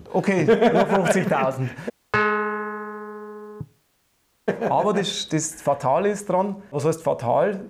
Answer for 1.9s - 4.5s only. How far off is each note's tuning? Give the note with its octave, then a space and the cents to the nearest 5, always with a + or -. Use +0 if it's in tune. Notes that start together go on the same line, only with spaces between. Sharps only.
G#3 +20 A4 -20